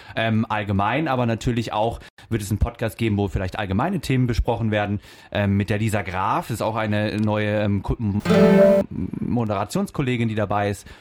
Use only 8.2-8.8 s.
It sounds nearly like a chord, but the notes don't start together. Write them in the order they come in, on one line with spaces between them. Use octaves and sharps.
F3 A3 G3